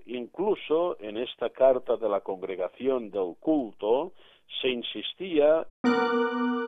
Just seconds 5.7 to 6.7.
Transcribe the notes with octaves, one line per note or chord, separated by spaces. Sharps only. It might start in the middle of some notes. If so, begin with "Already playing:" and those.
B3 A#4 D6 F#6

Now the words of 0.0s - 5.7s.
incluso en esta carta de la congregación del culto se insistía